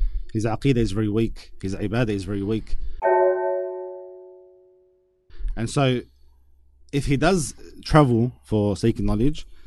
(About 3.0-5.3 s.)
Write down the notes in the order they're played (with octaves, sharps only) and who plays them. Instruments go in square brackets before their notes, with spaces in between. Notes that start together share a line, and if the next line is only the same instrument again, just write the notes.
[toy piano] F#4 C#5 E5 G5 A5